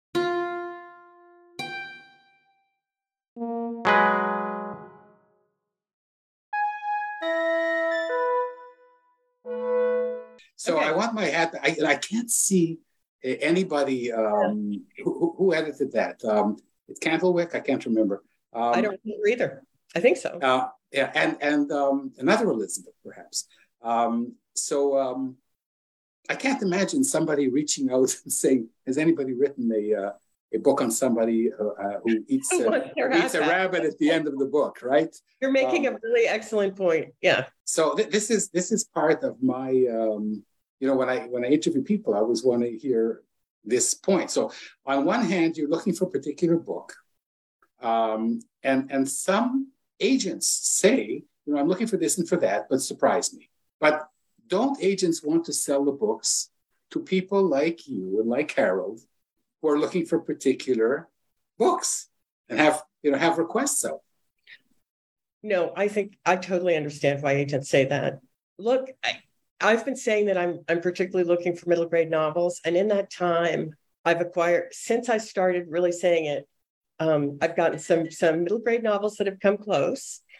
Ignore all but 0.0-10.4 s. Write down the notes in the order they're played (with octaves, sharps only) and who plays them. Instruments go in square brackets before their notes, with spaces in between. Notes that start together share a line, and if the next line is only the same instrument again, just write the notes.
[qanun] F4
G5
[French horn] A#3
[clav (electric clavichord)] F#3 G#3 B4
[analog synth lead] G#5
[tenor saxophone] E4 [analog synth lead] A#6
[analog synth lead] A6
B4
[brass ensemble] A3 B4